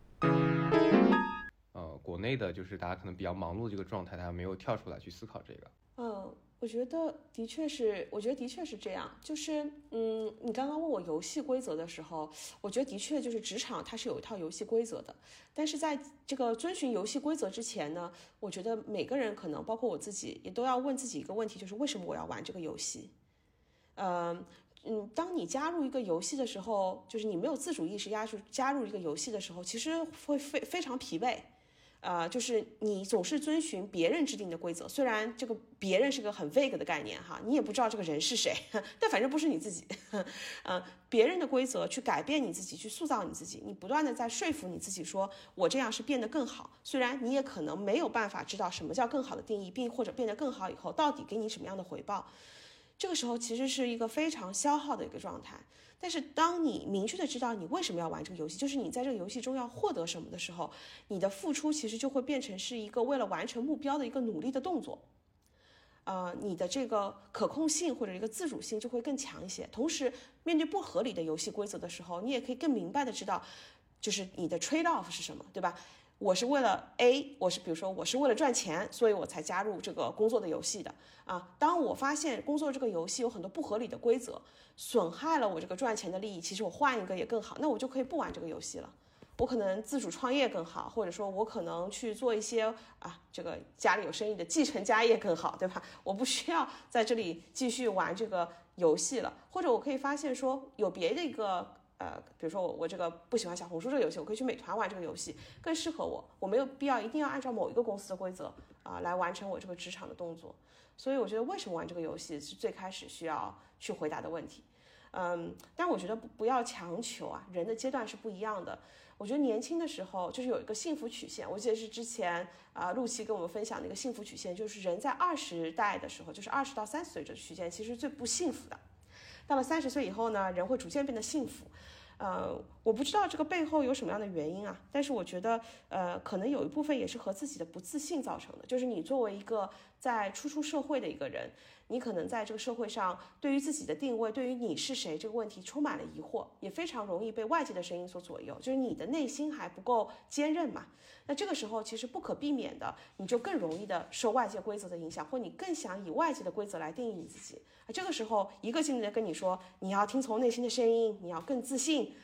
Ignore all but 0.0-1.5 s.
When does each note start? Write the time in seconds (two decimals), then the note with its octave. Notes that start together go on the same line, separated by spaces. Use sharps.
0.22 C#3 E3 D#6
0.72 D#4 E4 G#4 A4
0.91 G3 G#3 A#3 C4 F4 F#4
1.11 A5 A#5 D#6 G#6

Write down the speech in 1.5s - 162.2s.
呃，国内的，就是大家可能比较忙碌的这个状态，大家没有跳出来去思考这个。嗯，我觉得的确是，我觉得的确是这样，就是，嗯，你刚刚问我游戏规则的时候，我觉得的确就是职场它是有一套游戏规则的，但是在这个遵循游戏规则之前呢，我觉得每个人可能包括我自己也都要问自己一个问题，就是为什么我要玩这个游戏？嗯。嗯，当你加入一个游戏的时候，就是你没有自主意识加入加入一个游戏的时候，其实会非非常疲惫，呃，就是你总是遵循别人制定的规则，虽然这个别人是个很 vague 的概念哈，你也不知道这个人是谁，但反正不是你自己，嗯， 别人的规则去改变你自己，去塑造你自己，你不断的在说服你自己，说我这样是变得更好，虽然你也可能没有办法知道什么叫更好的定义，并或者变得更好以后到底给你什么样的回报。这个时候其实是一个非常消耗的一个状态，但是当你明确的知道你为什么要玩这个游戏，就是你在这个游戏中要获得什么的时候，你的付出其实就会变成是一个为了完成目标的一个努力的动作，呃，你的这个可控性或者一个自主性就会更强一些。同时，面对不合理的游戏规则的时候，你也可以更明白的知道，就是你的 trade off 是什么，对吧？我是为了 A，我是比如说我是为了赚钱，所以我才加入这个工作的游戏的啊。当我发现工作这个游戏有很多不合理的规则，损害了我这个赚钱的利益，其实我换一个也更好，那我就可以不玩这个游戏了。我可能自主创业更好，或者说我可能去做一些啊，这个家里有生意的继承家业更好，对吧？我不需要在这里继续玩这个游戏了，或者我可以发现说有别的一个。呃，比如说我我这个不喜欢小红书这个游戏，我可以去美团玩这个游戏，更适合我。我没有必要一定要按照某一个公司的规则啊来完成我这个职场的动作。所以我觉得为什么玩这个游戏是最开始需要去回答的问题。嗯，但我觉得不不要强求啊，人的阶段是不一样的。我觉得年轻的时候就是有一个幸福曲线，我记得是之前啊陆琪跟我们分享的一个幸福曲线，就是人在二十代的时候，就是二十到三十岁这区间，其实最不幸福的。到了三十岁以后呢，人会逐渐变得幸福。呃，我不知道这个背后有什么样的原因啊，但是我觉得，呃，可能有一部分也是和自己的不自信造成的。就是你作为一个在初出社会的一个人，你可能在这个社会上，对于自己的定位，对于你是谁这个问题充满了疑惑，也非常容易被外界的声音所左右。就是你的内心还不够坚韧嘛。那这个时候，其实不可避免的，你就更容易的受外界规则的影响，或你更想以外界的规则来定义你自己。啊，这个时候，一个劲的跟你说，你要听从内心的声音，你要更自信。